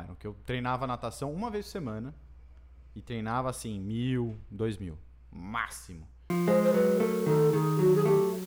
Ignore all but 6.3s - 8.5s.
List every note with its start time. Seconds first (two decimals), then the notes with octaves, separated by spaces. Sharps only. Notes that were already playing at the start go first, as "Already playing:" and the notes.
Already playing: F3
6.48 G#3 C5
6.63 C5
6.74 F#3 B4
7.00 A3 A#4
7.26 D#3 A4
7.53 D#3 G#4
7.79 F#3 F#4
7.95 G#4
8.05 A3 G4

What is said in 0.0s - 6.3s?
Iron. Que eu treinava natação uma vez por semana e treinava assim, mil, dois mil, máximo.